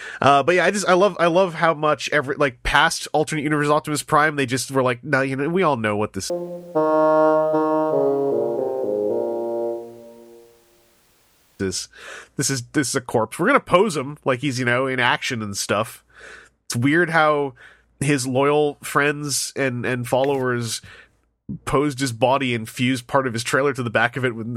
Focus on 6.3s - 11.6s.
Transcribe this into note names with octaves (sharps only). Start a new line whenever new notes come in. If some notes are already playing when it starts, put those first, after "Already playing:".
Already playing: F3
D#3
D#3
C#3
A#2
C3
G#2
A#2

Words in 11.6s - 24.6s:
is. This is this is a corpse. We're gonna pose him like he's you know in action and stuff. It's weird how his loyal friends and and followers posed his body and fused part of his trailer to the back of it and